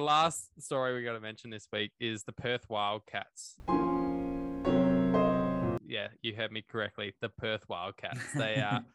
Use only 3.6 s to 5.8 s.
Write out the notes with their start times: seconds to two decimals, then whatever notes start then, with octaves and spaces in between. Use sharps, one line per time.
3.68 F3 A#3 C#4 G#5 C6
4.65 C3 F#3 C4 A#4 C#5
5.14 C5 D#5
5.62 A#2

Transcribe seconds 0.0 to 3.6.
last story we got to mention this week is the Perth Wildcats.